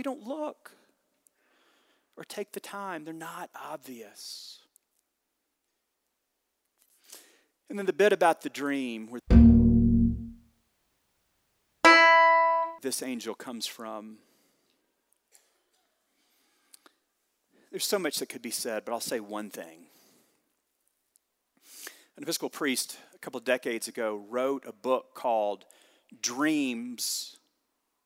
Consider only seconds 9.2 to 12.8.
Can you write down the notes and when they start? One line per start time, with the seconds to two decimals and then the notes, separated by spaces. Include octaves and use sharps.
9.30 D1 A#3
11.85 E4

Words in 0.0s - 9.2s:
don't look or take the time. They're not obvious. And then the bit about the dream where